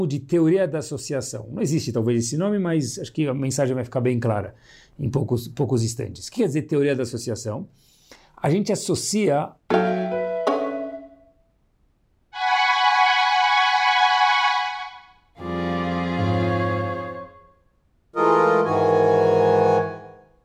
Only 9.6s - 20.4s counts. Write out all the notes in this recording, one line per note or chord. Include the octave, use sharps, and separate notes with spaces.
F#3 D#4 A4 F5 G5
E5
B4
D3 C#4 C#5
F#5 G#5 B5 C#6
F2 G3 F4 G#4 D5 F5
G#2 C5 C#5
E3 G#3 A3 F4 A#4 D#5
G#2 D#3 E3 F#4 G#5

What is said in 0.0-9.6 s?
de teoria da associação. Não existe talvez esse nome, mas acho que a mensagem vai ficar bem clara em poucos, poucos instantes. O que quer dizer teoria da associação? A gente associa